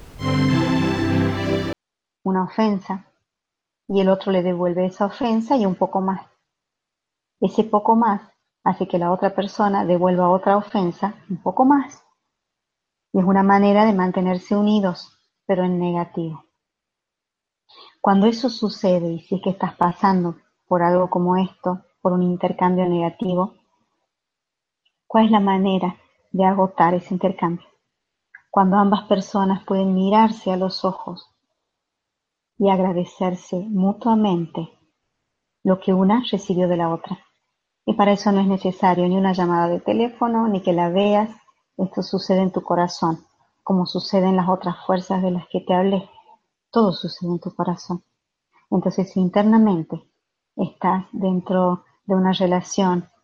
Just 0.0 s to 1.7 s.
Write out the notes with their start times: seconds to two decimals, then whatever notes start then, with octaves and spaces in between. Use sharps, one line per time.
0.17 G2 D3 C4 C6
0.46 C3 E3 C4 E4 A5
0.75 G2 G3 E4
1.03 G2 E3 G3 C4 E4
1.32 G2 G3 E4 D5